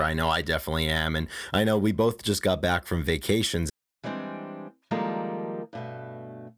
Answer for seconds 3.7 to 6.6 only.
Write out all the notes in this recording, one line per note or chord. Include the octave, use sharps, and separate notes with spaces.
E3 G3 G#3 C4 D4
D#3 F3 G3 G#3 A#3 A4
G2 B2 A3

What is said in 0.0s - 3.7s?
I know I definitely am, and I know we both just got back from vacations